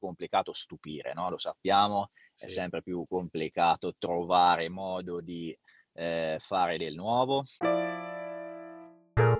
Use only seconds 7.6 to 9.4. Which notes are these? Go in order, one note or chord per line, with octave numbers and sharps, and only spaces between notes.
F3 E4 D5
A#2 A3 G#4 A#4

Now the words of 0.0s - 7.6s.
complicato stupire, no? lo sappiamo, sì. è sempre più complicato trovare modo di eh, fare del nuovo,